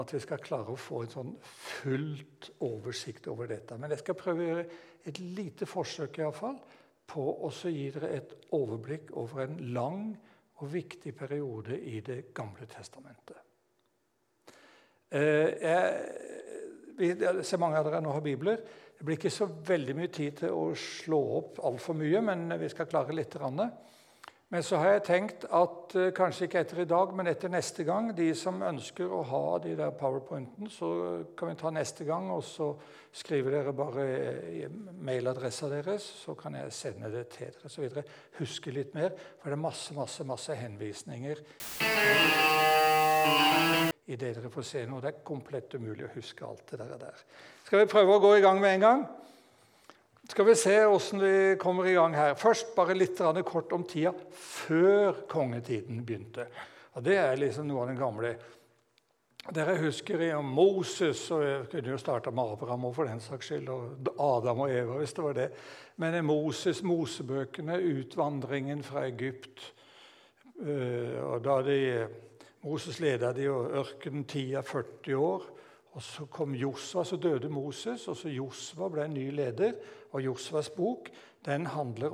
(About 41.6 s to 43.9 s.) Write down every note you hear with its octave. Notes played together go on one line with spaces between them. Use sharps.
A3
G#3
C#3
D3
E3
D#3
D3
D#3
E3
E3